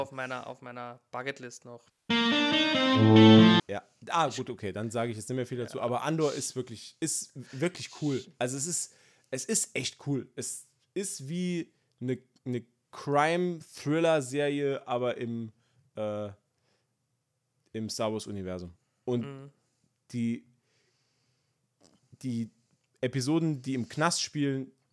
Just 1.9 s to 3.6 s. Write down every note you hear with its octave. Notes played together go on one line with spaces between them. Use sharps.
A#3
D4
D#4
C4
A2
A3
F3